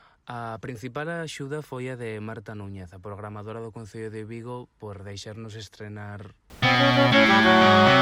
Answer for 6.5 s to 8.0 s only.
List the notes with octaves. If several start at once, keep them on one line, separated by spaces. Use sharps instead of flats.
B2 C4
C#4
C#4
A2 C#4
G3 G4
F#3 F#4
G#2
C3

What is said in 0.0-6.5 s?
A principal axuda foi a de Marta Núñez, a programadora do Concello de Vigo, por deixarnos estrenar